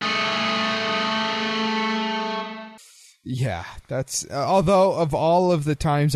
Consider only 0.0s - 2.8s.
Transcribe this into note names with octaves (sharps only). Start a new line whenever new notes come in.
A3 G#4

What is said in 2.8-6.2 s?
Yeah, that's uh, although of all of the times